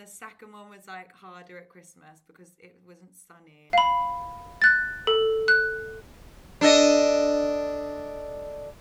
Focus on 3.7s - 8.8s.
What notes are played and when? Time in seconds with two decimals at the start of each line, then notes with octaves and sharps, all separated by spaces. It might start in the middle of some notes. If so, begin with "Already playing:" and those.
3.73 F5 B5
4.62 F#6 A6
5.07 A4
5.48 F#6
6.61 D4 A4 D#5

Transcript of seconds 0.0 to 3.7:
the second one was like harder at christmas because it wasn't sunny